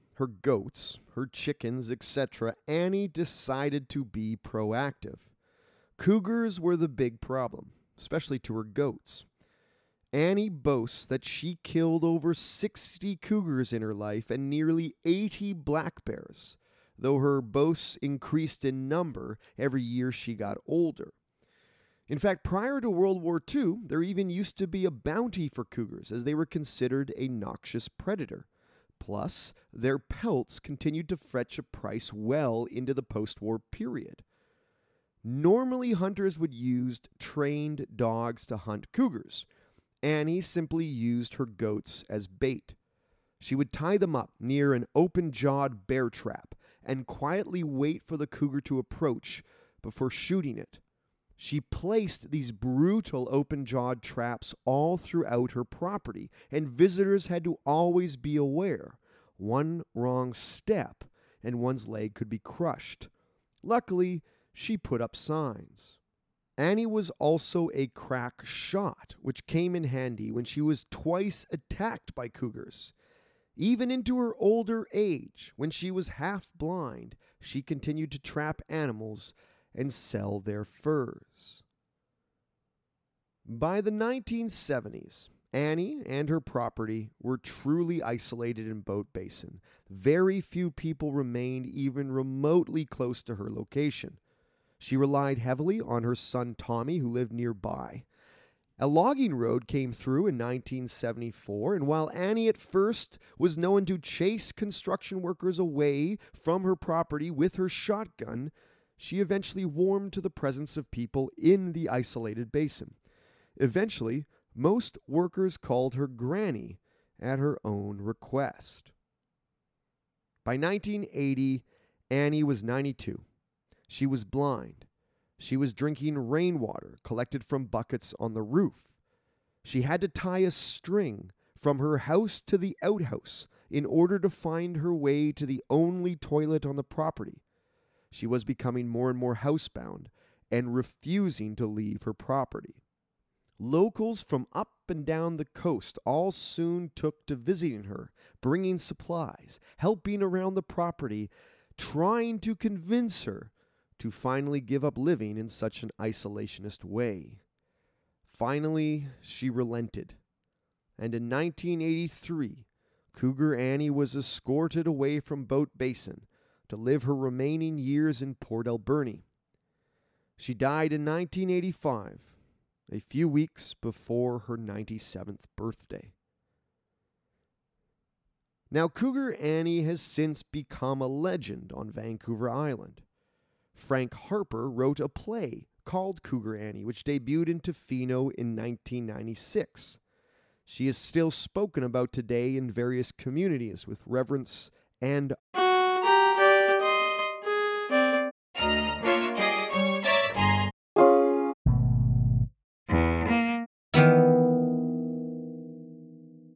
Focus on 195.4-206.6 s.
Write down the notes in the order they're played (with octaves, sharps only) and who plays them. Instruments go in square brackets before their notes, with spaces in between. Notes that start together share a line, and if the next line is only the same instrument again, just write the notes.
[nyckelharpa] F#4
G4 A#5
G4 D5
D#5 C6
G#4
C4 D5
[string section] D2 D#5 A#5 F6
A#3 D4 F4 C#5 E5
G3 G#4 D#5 D6 D#6 C7
G3 C#5 C#6
C#5 D5 E5 A#5 A6 B6
G1 G#4 G#5 A#5 C6
[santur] C#4 F4 G#4
[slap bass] G#1 B2 A3
[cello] E2
A#3
[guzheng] D#3 E3 B3 E4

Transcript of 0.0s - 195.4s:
her goats, her chickens, etc., Annie decided to be proactive. Cougars were the big problem, especially to her goats. Annie boasts that she killed over 60 cougars in her life and nearly 80 black bears, though her boasts increased in number every year she got older. In fact, prior to World War II, there even used to be a bounty for cougars as they were considered a noxious predator. Plus, their pelts continued to fetch a price well into the post war period. Normally, hunters would use trained dogs to hunt cougars. Annie simply used her goats as bait. She would tie them up near an open jawed bear trap and quietly wait for the cougar to approach before shooting it. She placed these brutal open jawed traps all throughout her property, and visitors had to always be aware one wrong step and one's leg could be crushed. Luckily, she put up signs. Annie was also a crack shot, which came in handy when she was twice attacked by cougars. Even into her older age, when she was half blind, she continued to trap animals and sell their furs. By the 1970s, Annie and her property were truly isolated in Boat Basin. Very few people remained even remotely close to her location. She relied heavily on her son Tommy, who lived nearby. A logging road came through in 1974, and while Annie at first was known to chase construction workers away from her property with her shotgun, she eventually warmed to the presence of people in the isolated basin. Eventually, most workers called her Granny at her own request. By 1980, Annie was 92. She was blind. She was drinking rainwater collected from buckets on the roof. She had to tie a string from her house to the outhouse in order to find her way to the only toilet on the property. She was becoming more and more housebound and refusing to leave her property. Locals from up and down the coast all soon took to visiting her, bringing supplies, helping around the property, trying to convince her to finally give up living in such an isolationist way. Finally, she relented. And in 1983, Cougar Annie was escorted away from Boat Basin to live her remaining years in Port Alberni. She died in 1985, a few weeks before her 97th birthday. Now, Cougar Annie has since become a legend on Vancouver Island. Frank Harper wrote a play called Cougar Annie, which debuted in Tofino in 1996. She is still spoken about today in various communities with reverence and